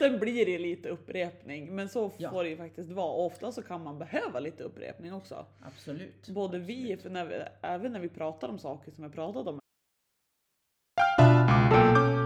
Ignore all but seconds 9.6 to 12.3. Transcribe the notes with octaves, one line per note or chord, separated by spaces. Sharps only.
F5 G5 F6
B2 D4 F4 E5
C#2 F4 D6
B1 A#2 A4 G5
C#4 D6 G6